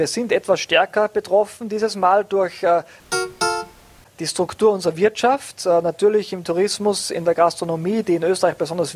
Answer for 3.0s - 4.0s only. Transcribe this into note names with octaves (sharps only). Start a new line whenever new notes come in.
F#4 A#4
F4 A4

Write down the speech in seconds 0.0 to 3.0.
Wir sind etwas stärker betroffen dieses Mal durch äh,